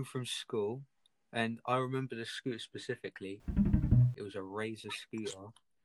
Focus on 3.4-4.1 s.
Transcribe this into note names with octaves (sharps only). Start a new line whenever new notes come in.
F3
G3
F3
D#3
D3
B2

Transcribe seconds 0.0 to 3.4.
from school, and I remember the scooter specifically.